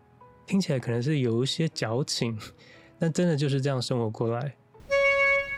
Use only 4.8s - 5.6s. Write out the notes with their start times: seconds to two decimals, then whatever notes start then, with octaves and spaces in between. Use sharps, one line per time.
4.90 C#5